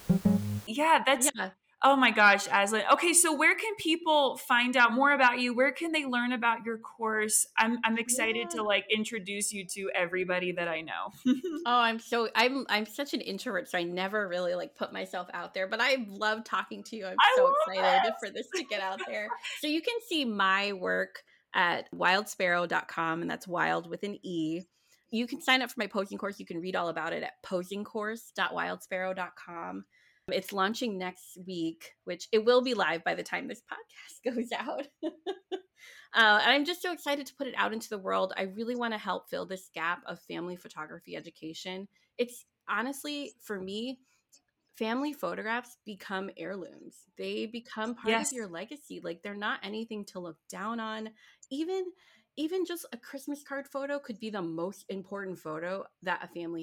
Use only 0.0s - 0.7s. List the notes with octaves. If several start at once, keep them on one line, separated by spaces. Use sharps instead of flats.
F3 G3
G#2 F#3 G#3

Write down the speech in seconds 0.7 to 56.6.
Yeah, that's yeah. Oh my gosh, Aislinn. Okay, so where can people find out more about you? Where can they learn about your course? I'm I'm excited yeah. to like introduce you to everybody that I know. oh, I'm so I'm I'm such an introvert, so I never really like put myself out there. But I love talking to you. I'm I so excited this. for this to get out there. so you can see my work at wildesparrow.com, and that's wild with an E you can sign up for my posing course. You can read all about it at posingcourse.wildesparrow.com. It's launching next week, which it will be live by the time this podcast goes out. uh, and I'm just so excited to put it out into the world. I really want to help fill this gap of family photography education. It's honestly, for me, family photographs become heirlooms. They become part yes. of your legacy. Like they're not anything to look down on. Even even just a Christmas card photo could be the most important photo that a family